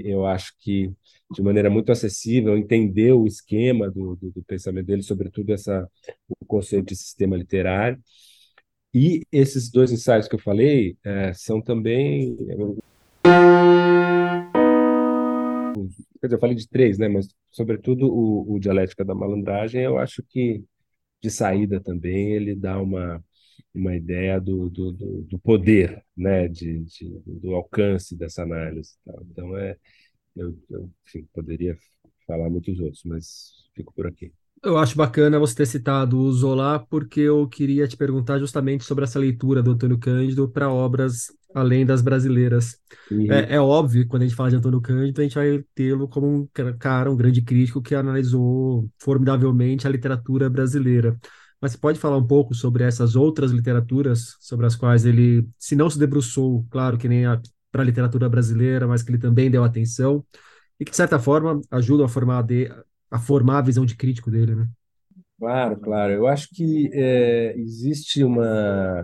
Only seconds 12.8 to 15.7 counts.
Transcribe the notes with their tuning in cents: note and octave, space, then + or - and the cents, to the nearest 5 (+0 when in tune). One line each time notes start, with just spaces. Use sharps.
F3 +0 F4 +20
B3 +0 D#4 +0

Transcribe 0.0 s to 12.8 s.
eu acho que de maneira muito acessível, entender o esquema do, do, do, pensamento dele, sobretudo essa, o conceito de sistema literário. E esses dois ensaios que eu falei é, são também,